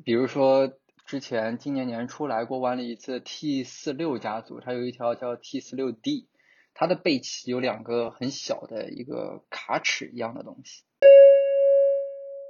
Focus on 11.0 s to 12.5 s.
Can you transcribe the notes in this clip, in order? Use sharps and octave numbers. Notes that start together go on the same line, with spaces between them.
C#5